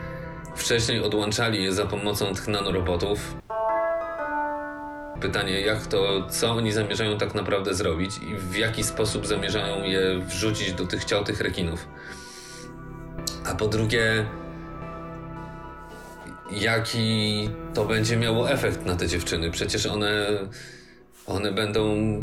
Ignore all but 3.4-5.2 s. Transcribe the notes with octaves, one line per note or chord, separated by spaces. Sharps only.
A3
E4
D#6
D4